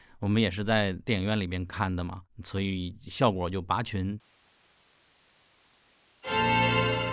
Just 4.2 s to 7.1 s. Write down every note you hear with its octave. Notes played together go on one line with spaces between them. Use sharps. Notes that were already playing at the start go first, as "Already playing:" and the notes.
A#1 F2 A4 C5 F6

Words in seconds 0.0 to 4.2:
我们也是在电影院里边看的嘛，所以效果就拔群。